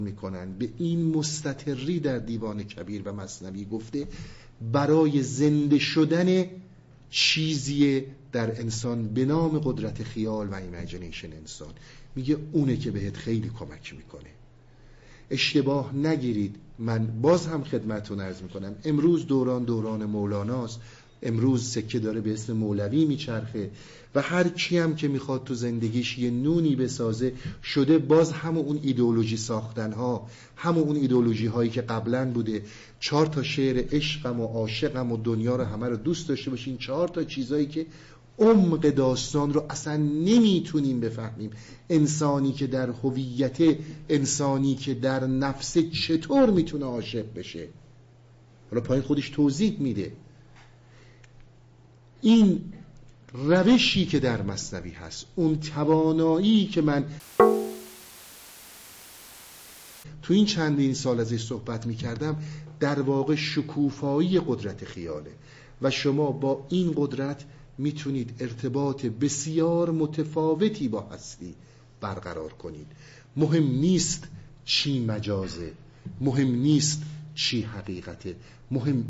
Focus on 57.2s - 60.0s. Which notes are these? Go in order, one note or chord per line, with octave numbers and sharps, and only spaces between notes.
A3 F#4 G#4 A#4 E5 G5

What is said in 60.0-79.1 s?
تو این چندین سال ازش صحبت می کردم در واقع شکوفایی قدرت خیاله. و شما با این قدرت می‌تونید ارتباط بسیار متفاوتی با هستی برقرار کنید. مهم نیست چی مجازه مهم نیست چی حقیقته. مهم